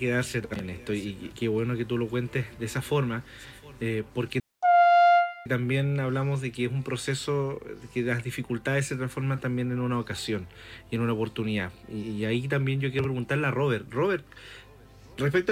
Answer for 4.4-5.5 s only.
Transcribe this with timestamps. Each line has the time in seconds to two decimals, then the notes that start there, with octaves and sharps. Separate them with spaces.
4.65 F5